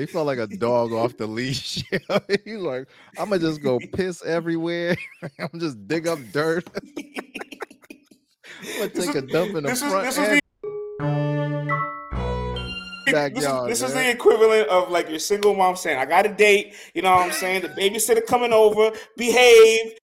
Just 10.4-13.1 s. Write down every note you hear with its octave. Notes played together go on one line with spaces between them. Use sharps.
G#4
D3 D4
C#6 E6 B6
B1 F#3 B4
F6 G7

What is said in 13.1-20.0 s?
is, backyard. this is the equivalent of like your single mom saying, "I got a date." You know what I'm saying? The babysitter coming over, behave.